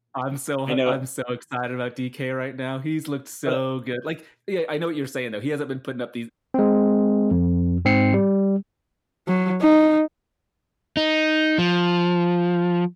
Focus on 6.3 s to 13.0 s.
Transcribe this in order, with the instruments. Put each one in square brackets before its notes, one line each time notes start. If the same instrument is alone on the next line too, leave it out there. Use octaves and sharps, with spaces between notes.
[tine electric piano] G#3 C4
F2
G#2 C4 C7 C#7
G3
[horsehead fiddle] F#3
D#4
[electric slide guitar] D#4
F3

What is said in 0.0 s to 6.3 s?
I'm so I know. I'm so excited about DK right now. He's looked so but, good. Like, yeah, I know what you're saying though. He hasn't been putting up these.